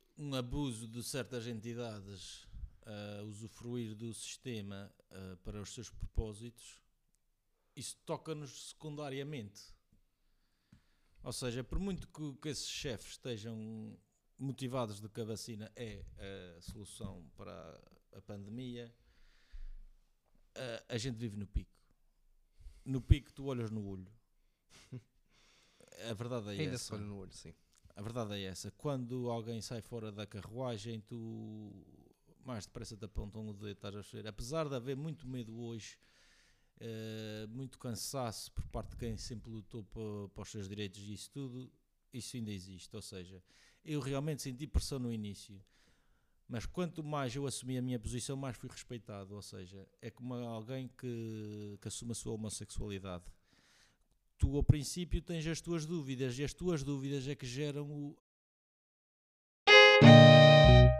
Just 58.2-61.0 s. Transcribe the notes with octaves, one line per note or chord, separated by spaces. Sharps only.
G#4 C5
A#2 D3 D#5 G5
B1 B2